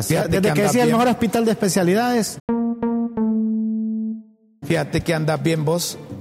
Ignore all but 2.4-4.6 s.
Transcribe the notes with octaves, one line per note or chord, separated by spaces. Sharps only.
A#3
A#3
A3